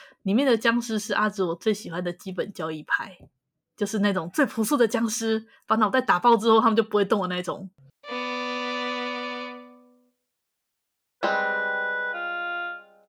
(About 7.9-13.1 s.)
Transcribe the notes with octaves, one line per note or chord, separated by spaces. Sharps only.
B3 D5
G3 G#3 C4 B4
F4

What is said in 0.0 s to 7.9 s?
里面的僵尸是阿哲我最喜欢的基本交易派，就是那种最朴素的僵尸，把脑袋打爆之后，他们就不会动的那种。